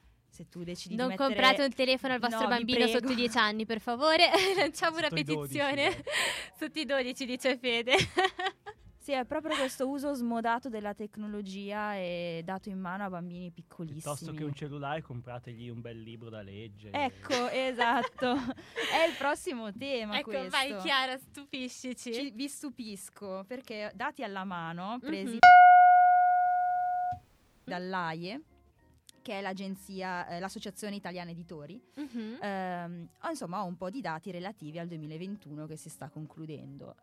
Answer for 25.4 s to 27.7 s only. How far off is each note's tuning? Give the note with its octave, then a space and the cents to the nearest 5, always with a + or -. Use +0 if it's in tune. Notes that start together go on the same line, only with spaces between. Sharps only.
F#5 -45